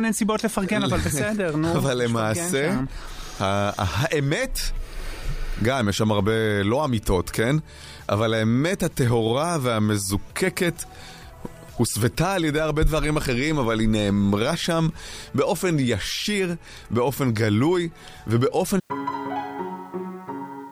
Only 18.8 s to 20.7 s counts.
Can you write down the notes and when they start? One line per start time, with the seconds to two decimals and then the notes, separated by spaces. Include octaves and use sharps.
18.90 C#3 B5
19.07 B5
19.13 A#5
19.25 C#3 F#5
19.36 G#5
19.59 F#3 A#5
19.94 F#3
20.28 C#3 A#5